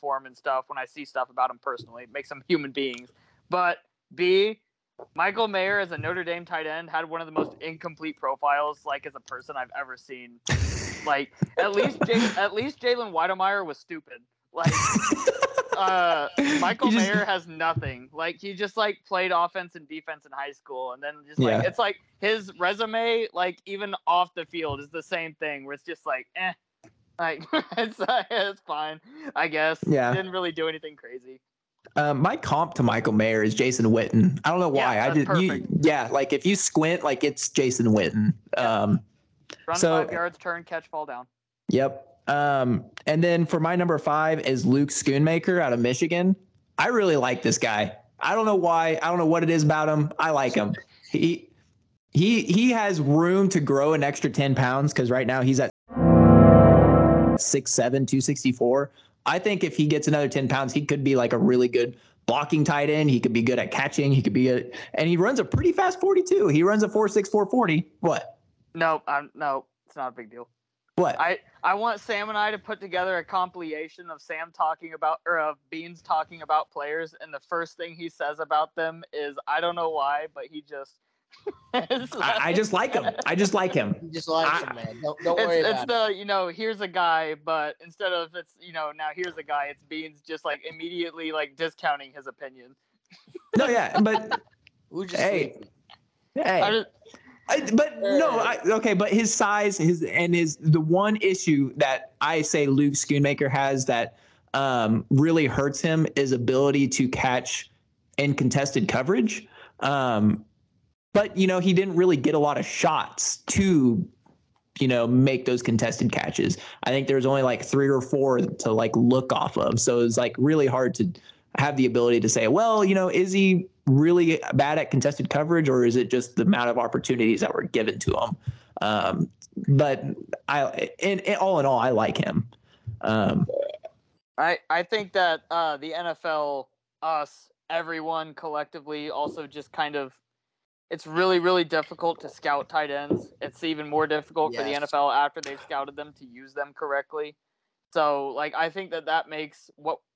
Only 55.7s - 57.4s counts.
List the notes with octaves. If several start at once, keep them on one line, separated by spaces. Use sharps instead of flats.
D2 G#2 E3 F#3 A#3 C4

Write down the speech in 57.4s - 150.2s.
6'7, 264. I think if he gets another 10 pounds, he could be like a really good blocking tight end. He could be good at catching. He could be a and he runs a pretty fast 42. He runs a 4'6, 440. What? No, I'm no, it's not a big deal. What? I I want Sam and I to put together a compilation of Sam talking about or of Beans talking about players, and the first thing he says about them is I don't know why, but he just. It's I, I just like him. I just like him. He just likes I- him, man. Don't, don't worry it's, it's about it. the you know here's a guy, but instead of it's you know now here's a guy, it's Beans just like immediately like discounting his opinion. No, yeah, but Who's just Hey. sleeping? hey, I just, I, but no, I, okay, but his size, his and his the one issue that I say Luke Schoonmaker has that um, really hurts him is ability to catch in contested coverage. Um, but you know, he didn't really get a lot of shots to you know make those contested catches. I think there's only like three or four to like look off of, so it's like really hard to have the ability to say, well, you know, is he really bad at contested coverage, or is it just the amount of opportunities that were given to him? Um, but I, in, in all in all, I like him. Um, I I think that uh, the NFL, us, everyone collectively, also just kind of, it's really really difficult to scout tight ends. It's even more difficult for the NFL after they've scouted them to use them correctly. So like I think that that makes what